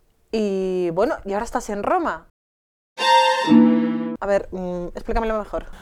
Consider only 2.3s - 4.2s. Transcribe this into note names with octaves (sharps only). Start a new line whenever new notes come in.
C5 A5 A#5
E3 A#3 D4 D#4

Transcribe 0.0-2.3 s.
y bueno, y ahora estás en Roma.